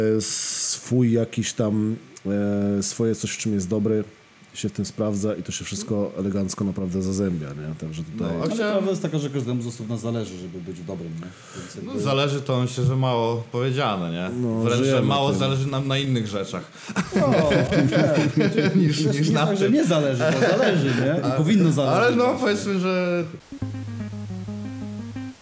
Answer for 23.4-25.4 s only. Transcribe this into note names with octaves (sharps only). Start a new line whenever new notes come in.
C#4
G#2 C4
C4
A#3
G#3
G#3
F#3
G#3
C4
G#3
A#3
C4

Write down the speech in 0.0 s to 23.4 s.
swój jakiś tam e, swoje coś, w czym jest dobry się w tym sprawdza i to się wszystko elegancko naprawdę zazębia, nie? Także tutaj... No, Ale chciałem- prawda jest taka, że każdemu z osobna zależy, żeby być dobrym, nie? Więc jakby... No, zależy to myślę, że mało powiedziane, nie? No, Wręcz, że mało tym. zależy nam na innych rzeczach No, nie. niż, niż nie na tak, że nie zależy, bo zależy, nie? I powinno zależeć. Ale no właśnie. powiedzmy, że